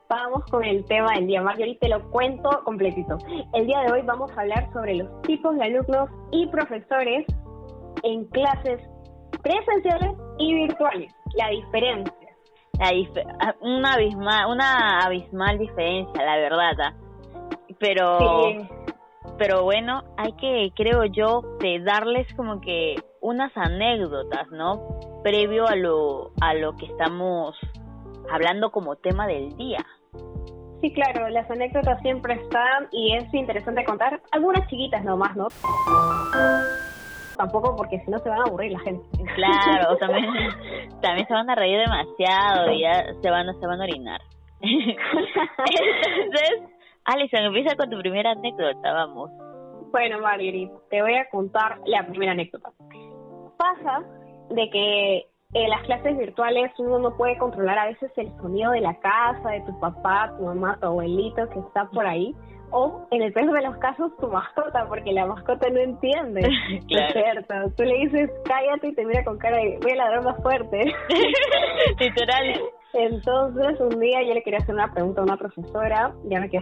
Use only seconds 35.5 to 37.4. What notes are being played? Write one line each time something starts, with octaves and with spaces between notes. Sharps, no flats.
C6
E3 D6
E6
C4 E4 G6